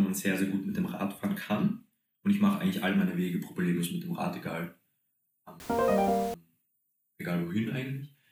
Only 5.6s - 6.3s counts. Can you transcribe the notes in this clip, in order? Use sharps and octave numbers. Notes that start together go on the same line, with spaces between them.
A#3 A#4
C5
G3 D#5
G5
A#3 F5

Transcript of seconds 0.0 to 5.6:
wo man sehr, sehr gut mit dem Rad fahren kann. Und ich mache eigentlich all meine Wege problemlos mit dem Rad, egal,